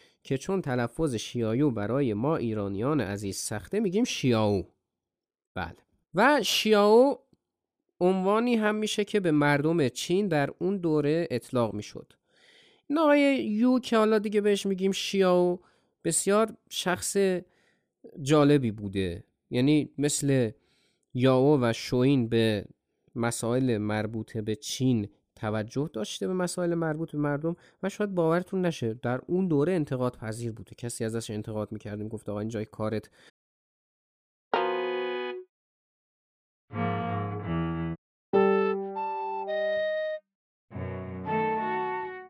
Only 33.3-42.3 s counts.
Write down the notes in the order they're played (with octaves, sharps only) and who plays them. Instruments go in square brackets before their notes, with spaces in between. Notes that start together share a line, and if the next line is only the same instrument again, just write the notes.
[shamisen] F3 A#4 [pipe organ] B3 B4 G#5 [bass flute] F#4
[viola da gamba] G#2 F3 A#3
G#2
E2 E3
[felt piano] G3 [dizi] A4
[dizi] A5
D#5
[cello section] F#2 B2
[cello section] D#3 A3 A4 [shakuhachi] A5
[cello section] F#4